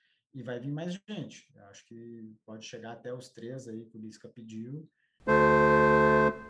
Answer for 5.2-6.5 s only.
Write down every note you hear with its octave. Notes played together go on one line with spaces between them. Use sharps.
D2 A3 C5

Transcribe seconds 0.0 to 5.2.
e vai vir mais gente. Eu acho que pode chegar até os três aí que o Lisca pediu,